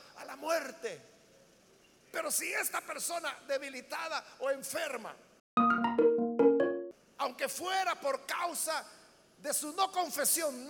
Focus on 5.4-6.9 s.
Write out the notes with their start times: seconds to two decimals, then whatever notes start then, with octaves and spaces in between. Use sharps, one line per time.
5.57 A#3 D#6
5.70 F6
5.78 A#3
5.84 A#5
5.98 D#4 A#4
6.18 A#3
6.39 C#4 A#4
6.60 F4 C#5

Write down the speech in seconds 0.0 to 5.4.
a la muerte. Pero si esta persona debilitada o enferma,